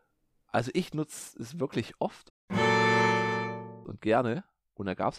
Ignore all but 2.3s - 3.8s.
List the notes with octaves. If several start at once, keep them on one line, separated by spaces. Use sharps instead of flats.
A#2 F#3 A4 D5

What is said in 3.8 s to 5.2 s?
und gerne. Und da gab es